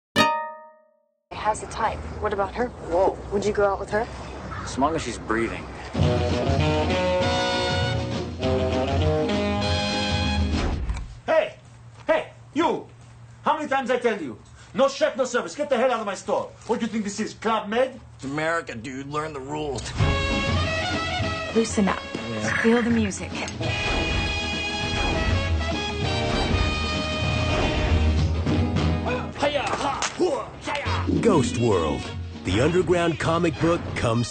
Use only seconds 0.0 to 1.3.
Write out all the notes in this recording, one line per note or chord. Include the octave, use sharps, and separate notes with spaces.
D5 D#5 A#5